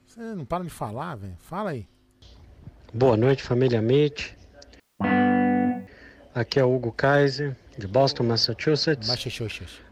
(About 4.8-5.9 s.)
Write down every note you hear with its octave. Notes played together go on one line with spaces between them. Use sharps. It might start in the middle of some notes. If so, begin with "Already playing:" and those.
G2 B3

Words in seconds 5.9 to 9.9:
Aqui é o Hugo Kaiser, de Boston, Massachusetts. Massachusetts.